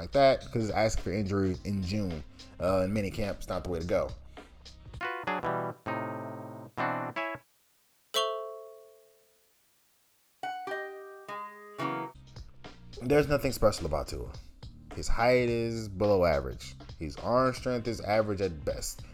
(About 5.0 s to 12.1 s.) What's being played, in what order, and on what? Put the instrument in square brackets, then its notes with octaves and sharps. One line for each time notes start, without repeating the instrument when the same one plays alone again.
[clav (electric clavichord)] F4 F#4 B4
F#3 D4 G#4
B2 E3 G3
A2 C3 D#4
B2 E3 C4 D4 F#4
E4 C#5 E5 G#5
[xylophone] A4 C5 E5 C#6 F7 G7
[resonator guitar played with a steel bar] F#5
G4 D#5
G#3
C#3 E3 F#3 A#3 B3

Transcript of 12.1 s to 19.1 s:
there's nothing special about Tua. His height is below average. His arm strength is average at best.